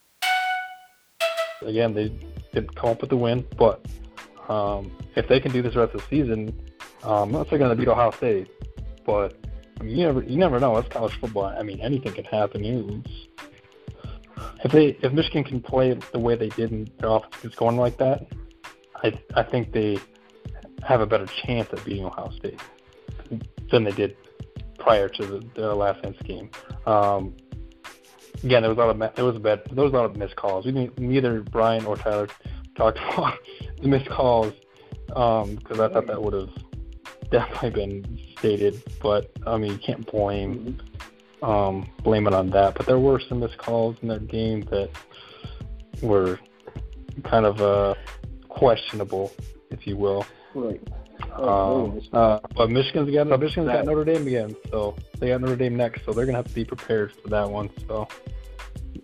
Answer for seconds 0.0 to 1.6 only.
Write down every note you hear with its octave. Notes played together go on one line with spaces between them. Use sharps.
F#5
E5
E5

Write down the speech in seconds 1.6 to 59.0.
Again, they didn't come up with the win, but um, if they can do this rest of the season, um, I'm not saying they're going to beat Ohio State, but I mean, you never you never know. It's college football. I mean, anything can happen. It's, if they if Michigan can play the way they did and their offense is going like that, I I think they have a better chance at beating Ohio State than they did prior to the, the last dance game. Um, again, there was a lot of there was a bad there was a lot of missed calls. We didn't, neither Brian or Tyler talked about the missed calls because um, I thought that would have definitely been stated. But I mean, you can't blame um, blame it on that. But there were some missed calls in that game that were kind of uh, questionable, if you will. Right. Um, uh, but Michigan's got Michigan's got Notre Dame again, so they got Notre Dame next, so they're gonna have to be prepared for that one. So.